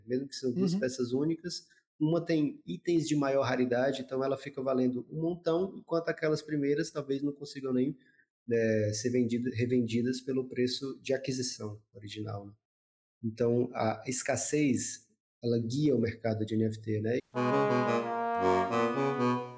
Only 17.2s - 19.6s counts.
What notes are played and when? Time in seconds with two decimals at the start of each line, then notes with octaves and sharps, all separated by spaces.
17.35 B2 G#3
17.51 C#3
17.69 B2
17.86 A#2
18.03 A#3
18.37 F#2
18.71 A#2 B3
18.94 C#3
19.17 B2